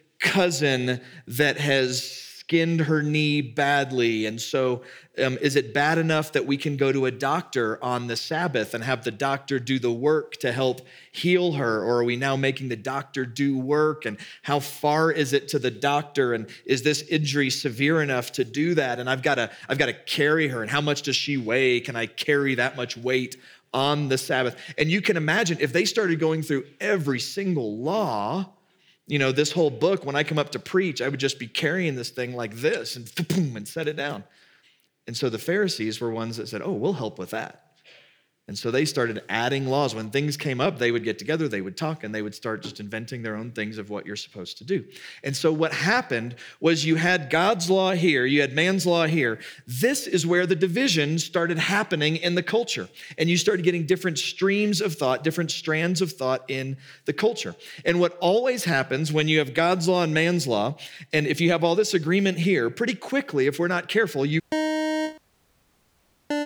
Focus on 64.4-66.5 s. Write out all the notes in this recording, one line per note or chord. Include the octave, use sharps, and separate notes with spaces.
D#4
D4